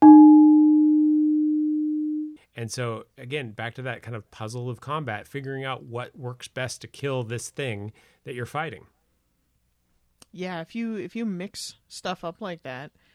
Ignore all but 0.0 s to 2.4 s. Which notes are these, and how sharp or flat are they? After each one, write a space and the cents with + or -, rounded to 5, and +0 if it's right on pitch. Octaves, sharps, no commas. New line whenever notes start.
D#4 -40